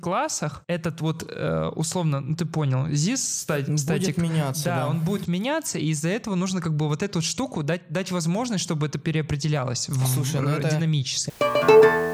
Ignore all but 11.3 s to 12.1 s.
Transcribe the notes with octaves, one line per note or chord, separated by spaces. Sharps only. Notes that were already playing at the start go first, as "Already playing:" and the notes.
B2 D5
D5
E2
A4
E2 A4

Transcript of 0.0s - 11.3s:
классах этот вот, э, условно, ну ты понял, this ста- Будет статик, меняться, да. он будет меняться, и из-за этого нужно как бы вот эту штуку дать, дать возможность, чтобы это переопределялось в- Слушай, ну в- это- динамически.